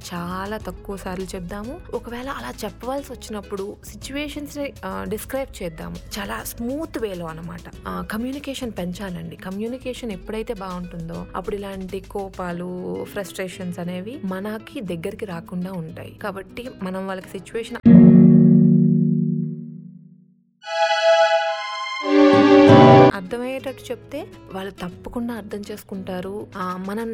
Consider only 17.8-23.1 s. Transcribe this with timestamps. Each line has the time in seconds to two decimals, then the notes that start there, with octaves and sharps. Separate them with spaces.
17.86 D#3 F3 F#3 A#3
20.60 E5 G#5 F#6
21.46 C6
21.99 D4 G4 C#5
22.33 C#4
22.67 D#2 C3 B4